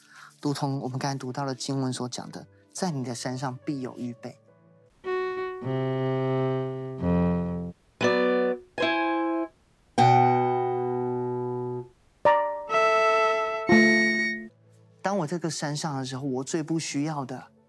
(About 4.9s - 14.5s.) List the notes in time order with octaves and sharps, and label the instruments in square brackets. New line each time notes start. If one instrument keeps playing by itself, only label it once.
[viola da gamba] F#4
C3
F2
[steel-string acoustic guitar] F#3 B3 D5
E4 C5 G#5
B2 F#5 G5
[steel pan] D5 A#5
[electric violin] A4 E5
[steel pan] A3 F4 [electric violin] A#6 C#7